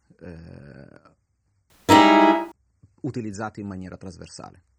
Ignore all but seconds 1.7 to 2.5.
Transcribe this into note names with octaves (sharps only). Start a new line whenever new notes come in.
G3 G#3 D#4 E4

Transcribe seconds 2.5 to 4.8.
utilizzati in maniera trasversale.